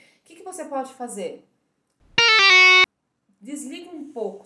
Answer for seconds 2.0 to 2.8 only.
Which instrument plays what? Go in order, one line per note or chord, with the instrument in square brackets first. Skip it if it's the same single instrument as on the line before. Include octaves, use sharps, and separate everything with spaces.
[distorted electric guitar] A#4
A4
G4
F#4